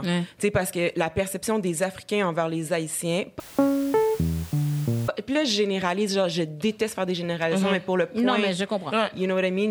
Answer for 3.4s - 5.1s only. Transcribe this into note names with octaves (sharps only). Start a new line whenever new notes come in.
C#4
A4
E2
D3
A#2